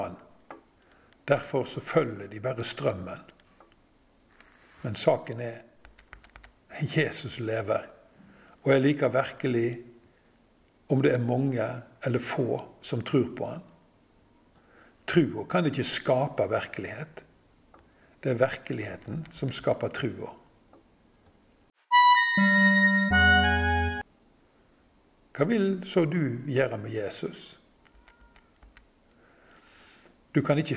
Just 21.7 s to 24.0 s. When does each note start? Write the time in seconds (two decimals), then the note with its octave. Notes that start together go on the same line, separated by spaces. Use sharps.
21.91 B5
22.16 A#6
22.37 G3
23.11 E2 F#5
23.43 G#5